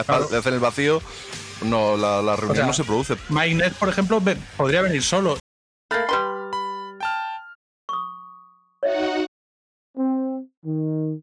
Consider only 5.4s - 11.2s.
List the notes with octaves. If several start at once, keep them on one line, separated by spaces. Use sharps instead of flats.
A3 A#3 B5 F6 A6
G3 B4 C6
B5
G5 A5 F6
C#6 D#6
D#4 F#4 C#5 D#5 E5 F#5
C4
D#3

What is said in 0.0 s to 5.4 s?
la, Claro. le hacen el vacío, no, la, la reunión sea, no se produce. Ness, por ejemplo, podría venir solo